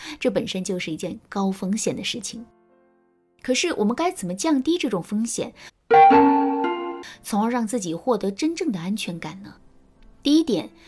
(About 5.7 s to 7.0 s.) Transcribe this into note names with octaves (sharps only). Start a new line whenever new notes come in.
A#4 G5
C#4 A#4 A5
F4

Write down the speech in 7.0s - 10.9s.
从而让自己获得真正的安全感呢？第一点，